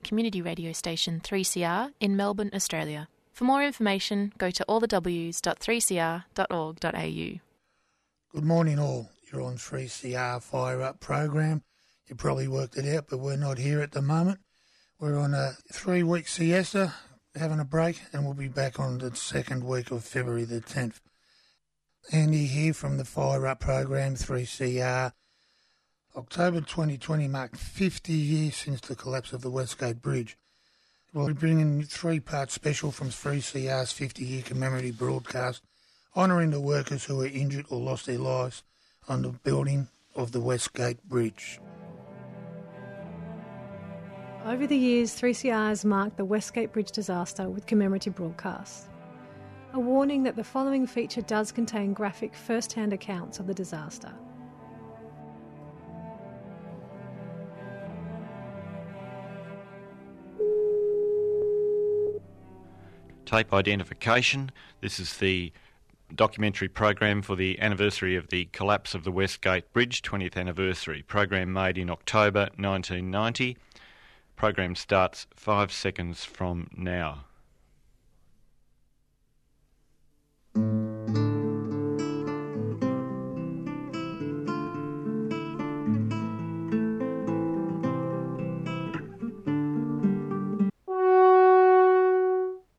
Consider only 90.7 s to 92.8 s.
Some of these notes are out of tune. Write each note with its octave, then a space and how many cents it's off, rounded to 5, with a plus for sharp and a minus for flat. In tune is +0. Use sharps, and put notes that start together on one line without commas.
F#4 +10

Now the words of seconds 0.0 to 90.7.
community radio station 3CR in Melbourne, Australia. For more information, go to allthews.3cr.org.au. Good morning, all. You're on 3CR Fire Up program. You probably worked it out, but we're not here at the moment. We're on a three week siesta, having a break, and we'll be back on the second week of February the 10th. Andy here from the Fire Up program, 3CR. October 2020 marked 50 years since the collapse of the Westgate Bridge. We'll be bringing three part special from 3CR's 50 year commemorative broadcast, honouring the workers who were injured or lost their lives on the building of the Westgate Bridge. Over the years, 3CR has marked the Westgate Bridge disaster with commemorative broadcasts. A warning that the following feature does contain graphic first hand accounts of the disaster. Tape identification. This is the documentary program for the anniversary of the collapse of the Westgate Bridge, 20th anniversary. Program made in October 1990. Program starts five seconds from now.